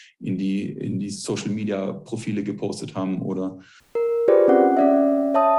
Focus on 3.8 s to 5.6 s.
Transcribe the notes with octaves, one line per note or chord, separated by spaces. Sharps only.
A#4
F4 G4 G#4 B4 C5 D5
C4 C#4 F#5
C#4 D5 E5
C#5 E5 A5 D#6